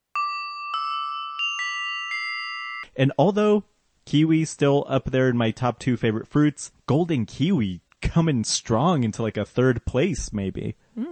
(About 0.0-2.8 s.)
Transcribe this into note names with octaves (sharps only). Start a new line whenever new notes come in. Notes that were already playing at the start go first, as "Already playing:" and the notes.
D6
E6
F7
B6
C7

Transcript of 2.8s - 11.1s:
And although kiwi still up there in my top 2 favorite fruits, golden kiwi coming strong into like a third place maybe.